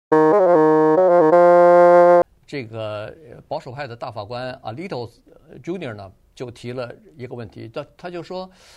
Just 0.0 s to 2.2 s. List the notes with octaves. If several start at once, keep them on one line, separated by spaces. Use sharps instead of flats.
D#3
G#3
F#3
F3
D#3
F#3
F3
D#3
F3